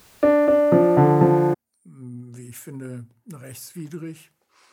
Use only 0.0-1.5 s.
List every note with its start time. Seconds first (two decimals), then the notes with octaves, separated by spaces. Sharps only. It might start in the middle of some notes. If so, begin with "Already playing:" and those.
0.23 D4
0.48 D4
0.72 F3
0.97 D3
1.21 F3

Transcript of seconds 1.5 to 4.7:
hm, wie ich finde, rechtswidrig.